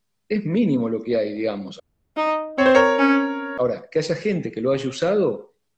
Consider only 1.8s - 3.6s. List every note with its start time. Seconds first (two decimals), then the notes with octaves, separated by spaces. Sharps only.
2.17 D#4
2.58 C4 C#5
2.66 C5
2.75 A#4 C#5
2.99 C#4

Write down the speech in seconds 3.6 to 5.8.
Ahora, que haya gente que lo haya usado